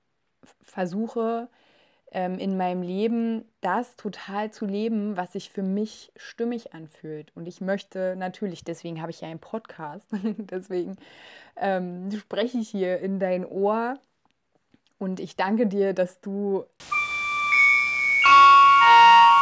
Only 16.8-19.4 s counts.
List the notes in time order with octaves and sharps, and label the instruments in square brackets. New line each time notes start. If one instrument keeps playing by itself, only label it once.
[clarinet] D6
[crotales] C#7 D7
C#6 F6 F7
[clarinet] A#5